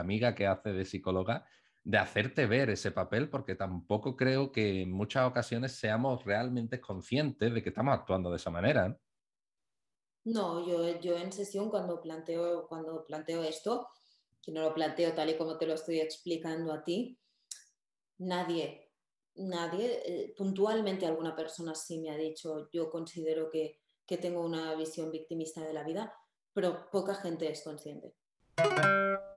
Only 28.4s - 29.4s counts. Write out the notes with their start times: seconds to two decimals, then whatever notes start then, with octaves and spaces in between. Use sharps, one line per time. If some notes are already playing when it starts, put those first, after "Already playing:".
28.58 E3
28.64 G#4
28.70 F#4
28.77 D#3
28.83 G3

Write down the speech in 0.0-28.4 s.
amiga que hace de psicóloga, de hacerte ver ese papel porque tampoco creo que en muchas ocasiones seamos realmente conscientes de que estamos actuando de esa manera. No, yo, yo en sesión cuando planteo, cuando planteo esto, que no lo planteo tal y como te lo estoy explicando a ti, nadie nadie, eh, puntualmente alguna persona sí me ha dicho, yo considero que, que tengo una visión victimista de la vida, pero poca gente es consciente.